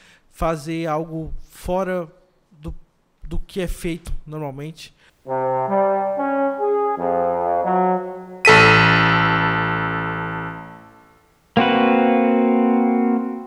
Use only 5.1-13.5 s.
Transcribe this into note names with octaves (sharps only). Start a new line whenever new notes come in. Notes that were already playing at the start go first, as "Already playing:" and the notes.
C3
G3
C#4
G#4
F2
F#3
A1 A4 B6 D#7
A#3 C4 F#4 B4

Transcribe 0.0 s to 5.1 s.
fazer algo fora do, do que é feito normalmente.